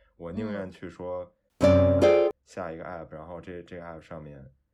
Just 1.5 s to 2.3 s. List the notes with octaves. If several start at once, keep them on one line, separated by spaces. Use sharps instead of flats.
F#2 C3 C4 C#4 D5
F4 G#4 A4 C5 D5 G5